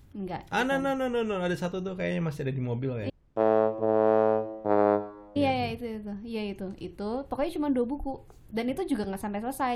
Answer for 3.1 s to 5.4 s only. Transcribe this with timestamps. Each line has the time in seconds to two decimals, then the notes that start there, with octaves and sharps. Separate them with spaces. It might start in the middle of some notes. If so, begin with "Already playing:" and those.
3.37 A2
3.80 A2
4.65 G#2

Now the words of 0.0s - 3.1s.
enggak. Ah, no, no, no, no, no. Ada satu tuh kayaknya masih ada di mobil kayaknya.